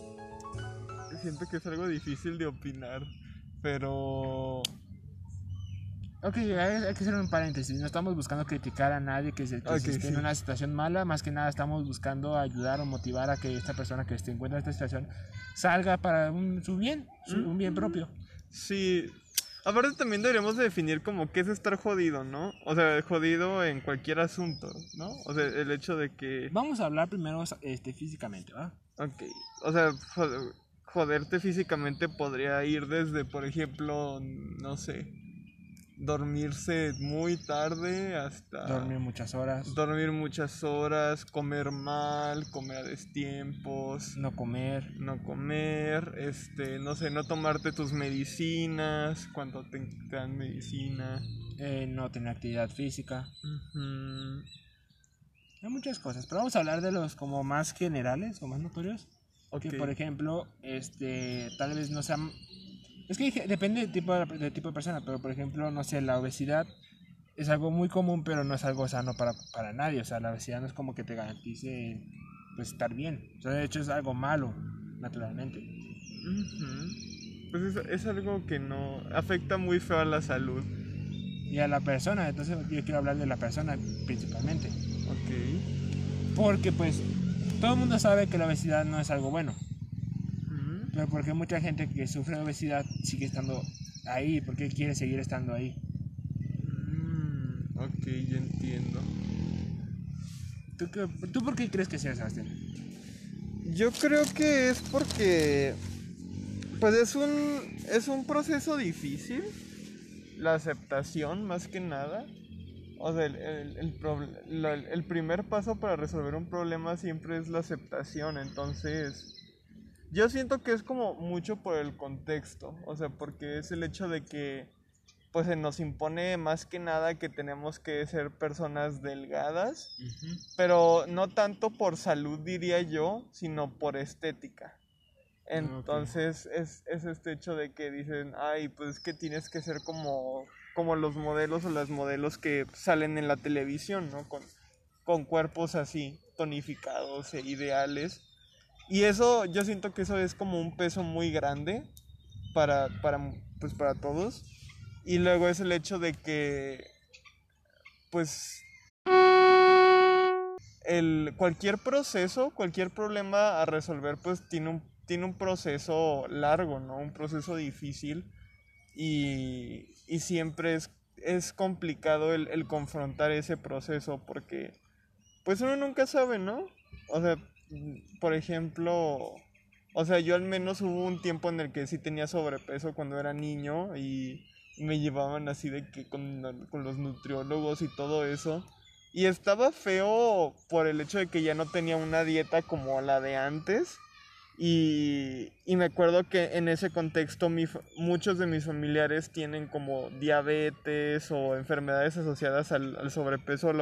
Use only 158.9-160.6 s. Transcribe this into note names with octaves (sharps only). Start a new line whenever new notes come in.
F#4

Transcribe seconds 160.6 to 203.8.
el, cualquier proceso, cualquier problema a resolver, pues tiene un, tiene un proceso largo, ¿no? Un proceso difícil. Y, y siempre es, es complicado el, el confrontar ese proceso porque, pues uno nunca sabe, ¿no? O sea, por ejemplo, O sea, yo al menos hubo un tiempo en el que sí tenía sobrepeso cuando era niño y me llevaban así de que con, con los nutriólogos y todo eso. Y estaba feo por el hecho de que ya no tenía una dieta como la de antes. Y, me acuerdo que en ese contexto mi, muchos de mis familiares tienen como diabetes o enfermedades asociadas al, al sobrepeso o la